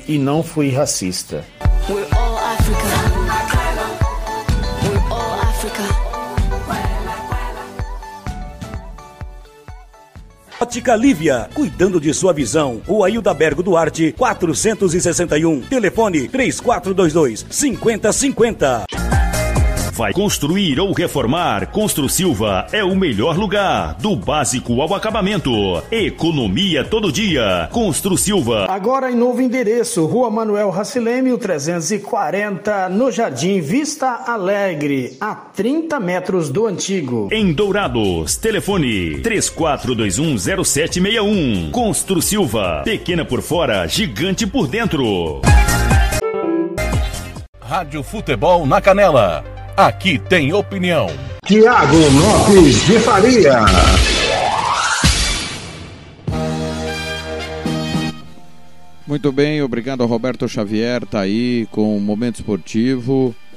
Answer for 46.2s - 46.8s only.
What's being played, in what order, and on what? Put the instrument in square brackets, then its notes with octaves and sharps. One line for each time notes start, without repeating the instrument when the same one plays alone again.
[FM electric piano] G3 [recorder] A4
[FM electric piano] G3
[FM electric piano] F3 [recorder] E4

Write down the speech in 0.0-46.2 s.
e não fui racista. We're all. Ótica Lívia, cuidando de sua visão. Rua Hilda Bergo Duarte, 461. Telefone 3422 5050. Vai construir ou reformar? Constru Silva é o melhor lugar. Do básico ao acabamento. Economia todo dia. Constru Silva. Agora em novo endereço, Rua Manuel Racileme, 340, no Jardim Vista Alegre, a 30 metros do antigo. Em Dourados, telefone 34210761. Constru Silva. Pequena por fora, gigante por dentro.